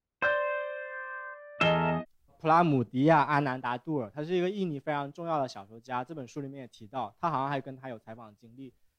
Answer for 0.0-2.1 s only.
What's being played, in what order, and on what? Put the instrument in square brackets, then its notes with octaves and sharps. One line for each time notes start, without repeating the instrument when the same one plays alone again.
[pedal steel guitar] C5 [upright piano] D5 G6
[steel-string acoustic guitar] E2 [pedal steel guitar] A4 A#4 E5 [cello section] D#5 [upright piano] G7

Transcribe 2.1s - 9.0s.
普拉姆迪亚·阿南达杜尔，他是一个印尼非常重要的小说家。这本书里面也提到，他好像还跟他有采访经历。